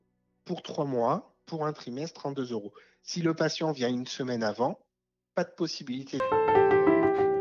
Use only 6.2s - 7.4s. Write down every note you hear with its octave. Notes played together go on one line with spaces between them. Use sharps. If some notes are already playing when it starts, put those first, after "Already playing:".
Already playing: C5
A4
A4
G4
G4
E4
G4
G4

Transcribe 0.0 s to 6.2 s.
pour trois mois, pour un trimestre, 32 euros. Si le patient vient une semaine avant, pas de possibilité